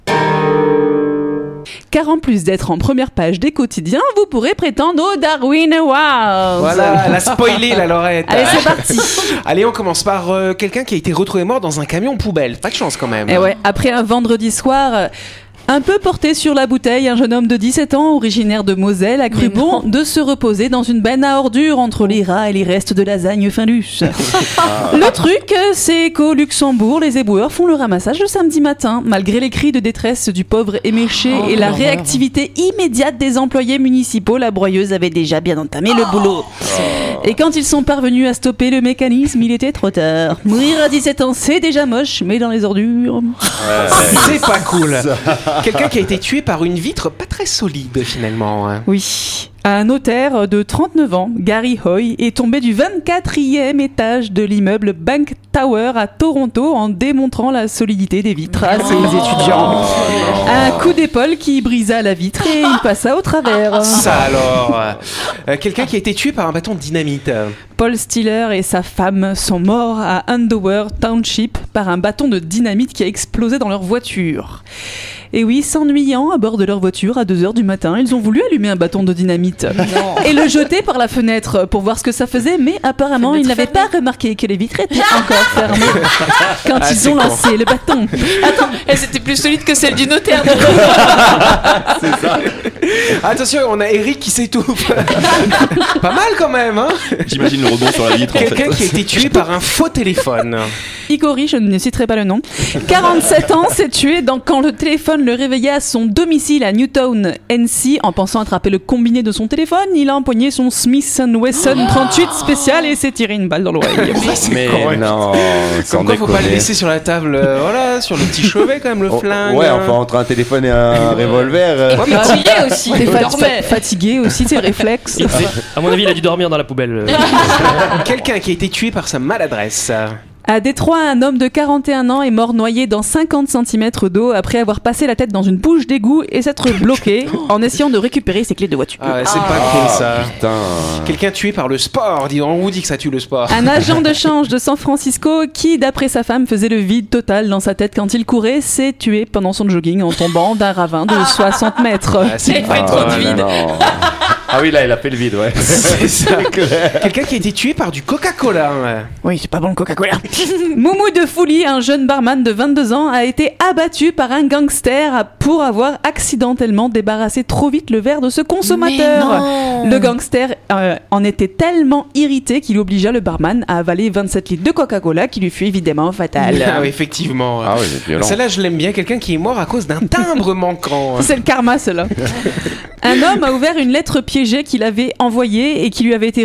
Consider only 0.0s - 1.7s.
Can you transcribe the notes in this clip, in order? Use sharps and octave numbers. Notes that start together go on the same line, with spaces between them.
D3 D#3 G3